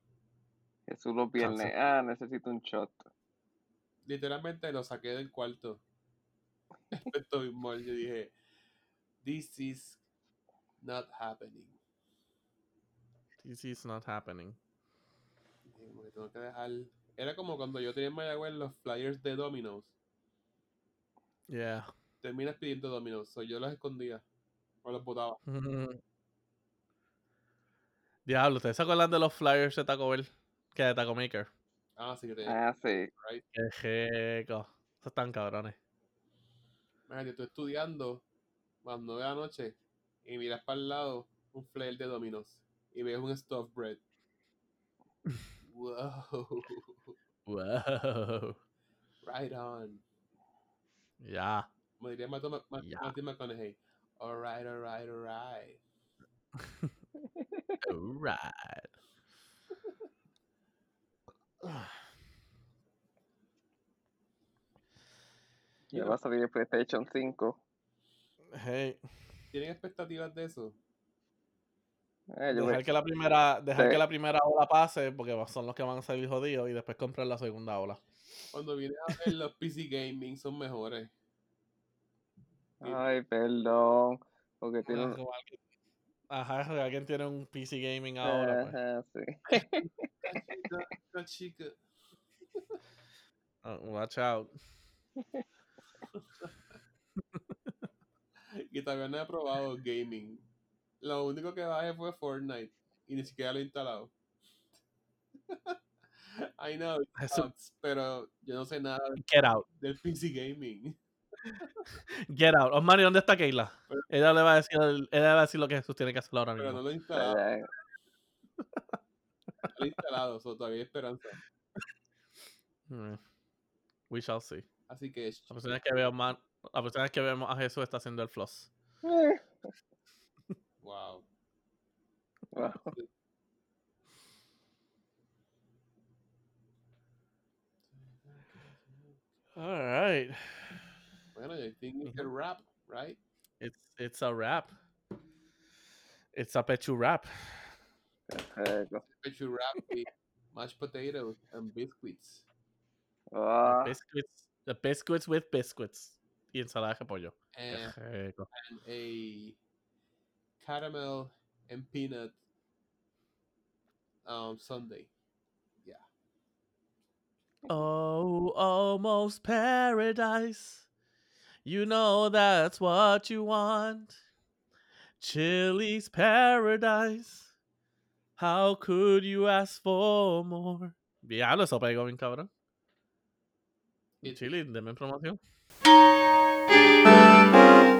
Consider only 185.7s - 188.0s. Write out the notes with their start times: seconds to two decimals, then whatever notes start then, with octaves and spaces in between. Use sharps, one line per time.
185.85 D#4 C#5
186.69 D4 G4 G#4
187.05 G3 A3 G4 B4 A5 E6
187.53 C4 C#4 F4 G#4 A#4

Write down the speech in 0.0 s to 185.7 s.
Jesús los viernes. Ah, necesito un shot. Literalmente lo saqué del cuarto. Efecto bismol. Yo dije, this is not happening. This is not happening. Dije, como que tengo que dejar. Era como cuando yo tenía en Mayagüez los flyers de Domino's. Yeah. Terminas pidiendo Domino's. So yo los escondía. O los botaba. Diablo, ¿ustedes se acuerdan de los flyers de Taco Bell? Que de Taco Maker. Ah, sí que tenía. Ah, sí. right? Qué rico. Esos están cabrones. Imagínate, estoy estudiando a las 9 de la noche y miras para el lado un flare de Domino's y ves un stuffed bread. Wow. Wow. Right on. Ya. Como diría Matthew, Mc- Mc- Ya. Matthew McConaughey. Alright, alright, alright. Alright. Ya va a salir el PlayStation 5. Hey, ¿Tienen expectativas de eso? Eh, dejar voy- que la primera, dejar Sí. que la primera ola pase, porque son los que van a salir jodidos, y después comprar la segunda ola. Cuando vienes a ver los PC Gaming son mejores. Ay, perdón. Porque alguien- Ajá, si alguien tiene un PC gaming ahora, pues. Ajá, sí. Chica. uh, watch out. y no he probado gaming. Lo único que bajé fue Fortnite y ni siquiera lo he instalado. I know, sucks, pero yo no sé nada Get out. del PC gaming. Get out. Osmani, ¿dónde está Keila? Pero- Ella le va a decir, ella le va a decir lo que Jesús tiene que hacer ahora Pero mismo. no lo he instalado, Eh, no lo he instalado, so todavía hay esperanza. Mm. We shall see. Así que La persona que veo man- la persona que vemos a Jesús está haciendo el floss. Wow. wow. All right. Bueno, I think it's can wrap, right? It's it's a wrap. It's a pechu wrap. Perfecto. Pechu wrap with mashed potatoes and biscuits. Ah, Biscuits, the biscuits with biscuits. Y ensalada de pollo. And, and a caramel and peanut um, sundae. Yeah. Oh, almost paradise. You know that's what you want. Chili's paradise. How could you ask for more? Diablo, eso pegó bien cabrón. Chili, deme promoción.